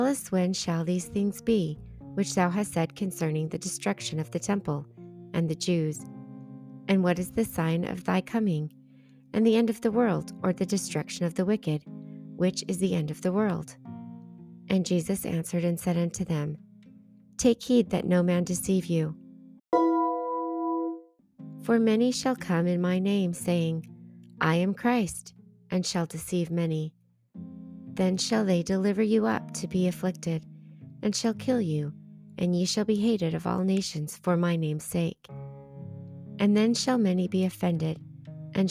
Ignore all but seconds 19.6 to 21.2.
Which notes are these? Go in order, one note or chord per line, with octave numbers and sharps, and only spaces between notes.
E4 B4 F5 B5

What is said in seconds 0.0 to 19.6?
us when shall these things be, which thou hast said concerning the destruction of the temple and the Jews? And what is the sign of thy coming, and the end of the world, or the destruction of the wicked, which is the end of the world? And Jesus answered and said unto them, Take heed that no man deceive you.